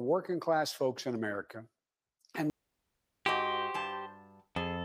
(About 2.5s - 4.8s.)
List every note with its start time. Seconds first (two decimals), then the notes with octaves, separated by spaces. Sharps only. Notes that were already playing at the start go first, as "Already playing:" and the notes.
3.26 G#2 F#4 G4 C5 D#5
3.74 G2 A5
4.56 F2 G#4 A4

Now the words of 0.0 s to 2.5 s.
working class folks in America and